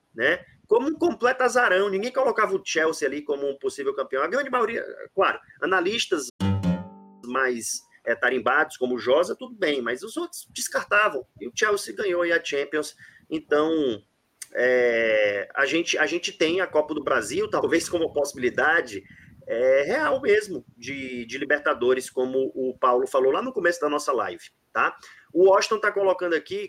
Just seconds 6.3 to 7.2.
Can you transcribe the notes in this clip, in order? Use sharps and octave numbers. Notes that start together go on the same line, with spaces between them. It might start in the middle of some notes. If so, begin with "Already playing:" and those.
G2
F2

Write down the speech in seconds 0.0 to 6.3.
né? Como um completo azarão, ninguém colocava o Chelsea ali como um possível campeão. A grande maioria, claro, analistas